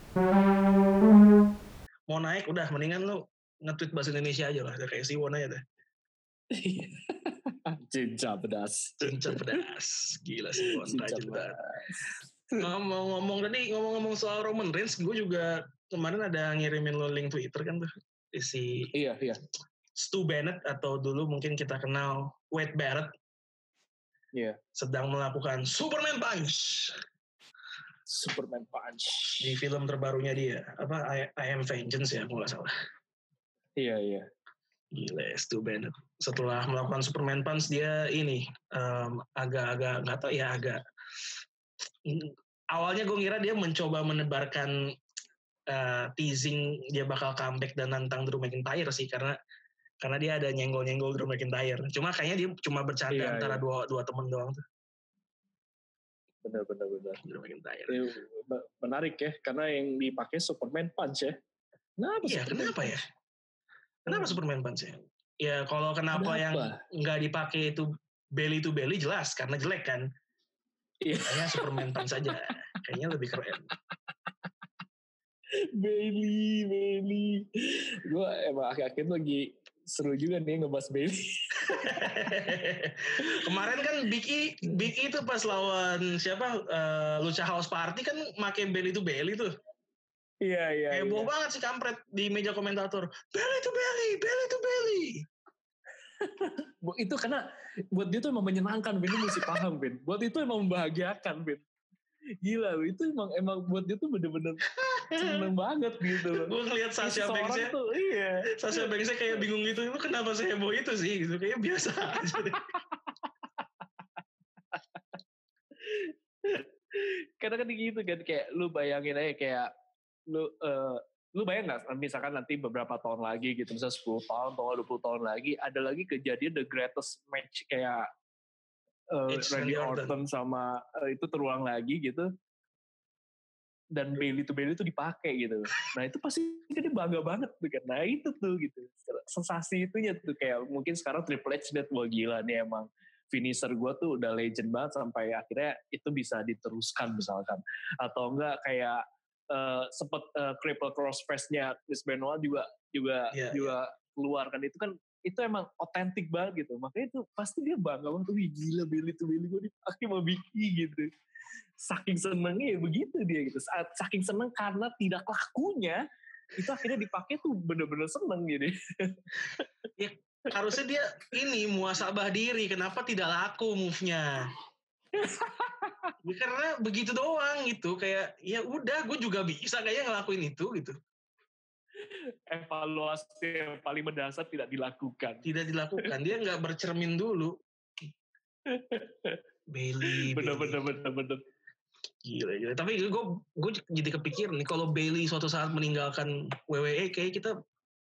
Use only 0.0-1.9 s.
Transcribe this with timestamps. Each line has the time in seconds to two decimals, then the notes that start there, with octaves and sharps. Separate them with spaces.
0.16 F#3
0.31 G3
1.01 A3
1.11 G#3